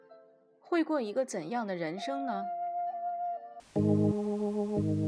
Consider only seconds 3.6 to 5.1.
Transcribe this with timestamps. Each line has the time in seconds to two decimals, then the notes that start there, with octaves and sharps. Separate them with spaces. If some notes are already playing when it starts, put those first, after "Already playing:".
3.76 G#2 D#3 G#3
4.76 G#2 D#3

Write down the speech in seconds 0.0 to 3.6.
会过一个怎样的人生呢？